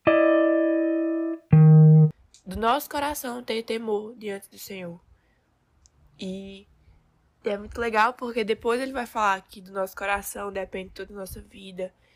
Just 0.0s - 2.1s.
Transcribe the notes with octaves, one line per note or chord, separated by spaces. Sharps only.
E4 D5 D#5
D#3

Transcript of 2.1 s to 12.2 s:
do nosso coração ter temor diante do Senhor. E é muito legal porque depois ele vai falar que do nosso coração depende toda a nossa vida,